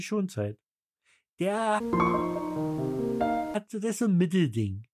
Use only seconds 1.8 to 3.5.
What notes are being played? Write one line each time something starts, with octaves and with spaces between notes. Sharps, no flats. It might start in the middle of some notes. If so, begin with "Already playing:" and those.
Already playing: A#3
F3 C6
C#6
C6
D#4
D#4
D#3
C3
A#3
D#4 F5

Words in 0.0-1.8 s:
ich schon Zeit. Der